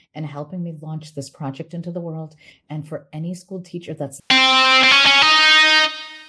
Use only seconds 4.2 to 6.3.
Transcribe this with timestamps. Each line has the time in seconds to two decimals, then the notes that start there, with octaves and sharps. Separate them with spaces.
4.31 C4
4.83 C4
4.91 C#4
5.06 C#4
5.22 D#4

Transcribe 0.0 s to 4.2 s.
and helping me launch this project into the world. And for any school teacher that's